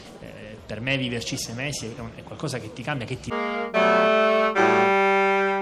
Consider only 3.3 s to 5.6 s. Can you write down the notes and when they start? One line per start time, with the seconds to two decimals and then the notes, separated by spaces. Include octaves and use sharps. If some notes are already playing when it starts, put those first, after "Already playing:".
Already playing: G#3 A#3
3.74 B2 F#3 G3 A3
4.56 A2 F#3 G3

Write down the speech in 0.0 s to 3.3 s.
eh, per me viverci sei mesi è, un- è qualcosa che ti cambia, che ti